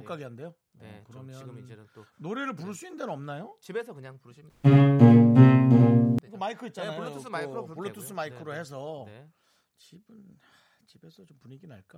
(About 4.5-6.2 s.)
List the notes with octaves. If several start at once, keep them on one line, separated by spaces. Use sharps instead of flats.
C#3
A#2
C3
A#2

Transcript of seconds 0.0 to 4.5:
가게 한대요. 네, 어, 좀 그러면 지금 이제는 또 노래를 부를 수 있는 데는 없나요? 집에서 그냥 부르시면.